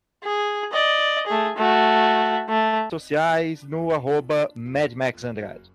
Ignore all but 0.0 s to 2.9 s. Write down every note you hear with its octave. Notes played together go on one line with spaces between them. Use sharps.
G#4
D5 D#5
A3 G#4
A3 F#4
A3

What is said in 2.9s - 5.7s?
sociais, no arroba MadMaxAndrade.